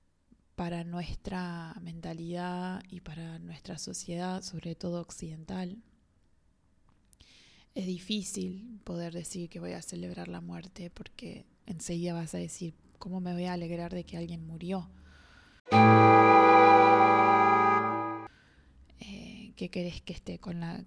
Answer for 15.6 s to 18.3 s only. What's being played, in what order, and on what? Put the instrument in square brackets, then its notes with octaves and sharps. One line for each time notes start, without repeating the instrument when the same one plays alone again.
[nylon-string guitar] A2 [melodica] G3 G#4 [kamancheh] B4 [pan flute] G5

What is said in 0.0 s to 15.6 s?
para nuestra mentalidad y para nuestra sociedad, sobre todo occidental, es difícil poder decir que voy a celebrar la muerte porque enseguida vas a decir, ¿cómo me voy a alegrar de que alguien murió?